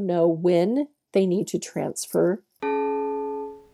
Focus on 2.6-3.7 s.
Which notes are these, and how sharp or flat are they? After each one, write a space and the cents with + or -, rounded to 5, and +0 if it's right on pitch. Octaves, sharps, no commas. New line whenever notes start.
C#4 +0 G#4 +35 A5 +0